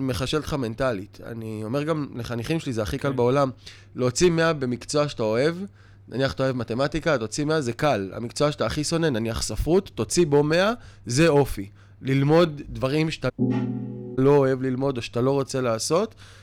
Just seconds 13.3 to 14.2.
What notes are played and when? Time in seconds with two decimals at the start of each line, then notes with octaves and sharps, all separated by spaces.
13.39 B2 G#3 C4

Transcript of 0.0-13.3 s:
מחשל אותך מנטלית. אני אומר גם לחניכים שלי, זה הכי קל כן. בעולם, להוציא 100 במקצוע שאתה אוהב, נניח אתה אוהב מתמטיקה, תוציא 100 זה קל. המקצוע שאתה הכי שונא, נניח ספרות, תוציא בו 100, זה אופי. ללמוד דברים שאתה